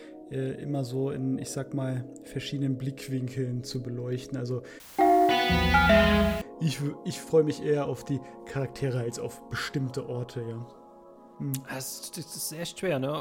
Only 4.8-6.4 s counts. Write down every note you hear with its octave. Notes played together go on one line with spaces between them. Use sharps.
D#4 F#4 F5 G5
B4 F#5
A1 D#2 F3
G#5 F6
G#3 E5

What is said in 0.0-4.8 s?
äh, immer so in, ich sag mal, verschiedenen Blickwinkeln zu beleuchten. Also